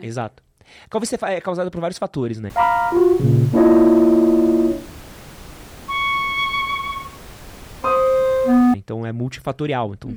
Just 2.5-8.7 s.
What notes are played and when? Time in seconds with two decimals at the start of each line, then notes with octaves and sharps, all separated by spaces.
2.56 F5 A#5 B5 D6 F6
2.92 F4 F#4
3.20 A#2 C#3
3.53 A#3 D4 E4 F4 C#5 D#5
5.88 C#6
7.84 C5 C6 D#6
8.46 B3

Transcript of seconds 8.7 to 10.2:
Então é multifatorial. Então Uhum.